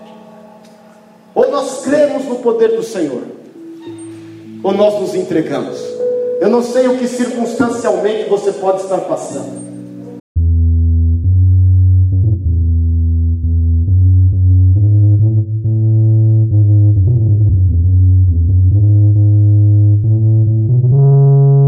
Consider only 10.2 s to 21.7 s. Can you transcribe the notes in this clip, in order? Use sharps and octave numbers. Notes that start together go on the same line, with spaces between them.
E2
F#2
F#2
A2
E2
E2
F#2
F#2
G#2
A2
A2
G#2
F#2
B2
A2
G#2
G#2
E2
F#2
E2
F#2
E2
F#2
G#2
G#2
A2
A2
B2
B2
C#3